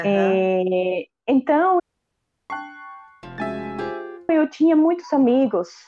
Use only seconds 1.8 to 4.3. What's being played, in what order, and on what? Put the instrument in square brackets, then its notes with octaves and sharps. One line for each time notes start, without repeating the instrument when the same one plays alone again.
[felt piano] G5 A5 C7 [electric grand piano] C#6 F#6
[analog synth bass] F1 [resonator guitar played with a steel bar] F3
[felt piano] G#3 C#4 F#4 [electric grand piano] E5 G#5 A6
[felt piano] F4 C5 [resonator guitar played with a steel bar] G4 G#4